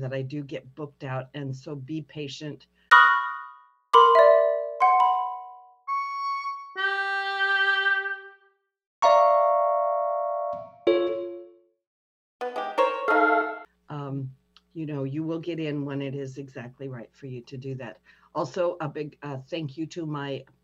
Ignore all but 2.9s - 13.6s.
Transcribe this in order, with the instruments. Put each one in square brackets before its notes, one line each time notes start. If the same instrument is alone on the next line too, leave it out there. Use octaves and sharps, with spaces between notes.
[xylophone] B5 C#6 D#6 F6 F#6 A#6
A#4 B5 C6 D6
D5 E5
F#5 C6
B5
[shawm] C#6
G4
[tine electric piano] D5 E5 F5 A#5 C#6
F4 A4 C#5
[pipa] B3
G#3 G4
A#4 C5 C#5
[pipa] A3 D#4 [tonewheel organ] A4 F5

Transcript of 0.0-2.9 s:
that I do get booked out, and so be patient.